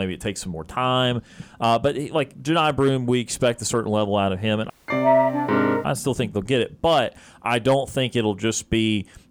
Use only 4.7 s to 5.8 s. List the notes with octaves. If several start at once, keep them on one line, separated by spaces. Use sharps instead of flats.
C3 D5 C7
E5 A#5
D4
G#2 C3 D4 A#4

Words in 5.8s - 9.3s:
I still think they'll get it. But I don't think it'll just be